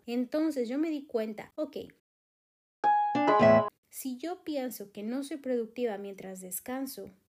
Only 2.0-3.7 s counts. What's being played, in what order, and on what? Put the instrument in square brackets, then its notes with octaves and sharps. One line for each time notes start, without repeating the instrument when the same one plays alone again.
[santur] G#5
[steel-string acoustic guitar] D4
[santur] G#3 B5
[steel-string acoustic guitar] E2 A2 E5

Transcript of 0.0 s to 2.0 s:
Entonces yo me di cuenta, ok,